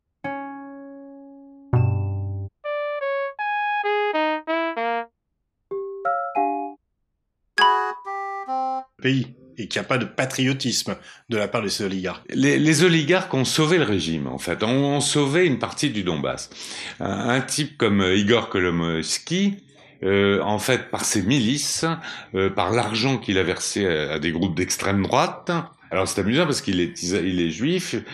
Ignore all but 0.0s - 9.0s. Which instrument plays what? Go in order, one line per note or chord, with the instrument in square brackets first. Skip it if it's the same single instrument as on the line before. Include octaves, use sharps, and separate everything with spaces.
[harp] C#4
[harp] G2 E7 [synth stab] B2
[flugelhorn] D5
C#5
G#5
G#4
D#4
E4
A#3
[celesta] G4
C#5 F5 E6 F6
D4 G4 F5 F#5 G#5 D#7
[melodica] F#4 G#4 [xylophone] B5 G#6
[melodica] G4
C4